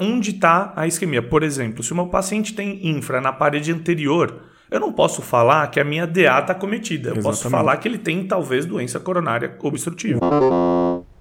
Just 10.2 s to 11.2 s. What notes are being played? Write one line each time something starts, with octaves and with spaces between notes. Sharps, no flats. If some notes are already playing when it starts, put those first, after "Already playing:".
F2
D3
C3
F2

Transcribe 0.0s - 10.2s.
onde está a isquemia. Por exemplo, se o meu paciente tem infra na parede anterior, eu não posso falar que a minha DA está cometida. Eu Exatamente. posso falar que ele tem talvez doença coronária obstrutiva.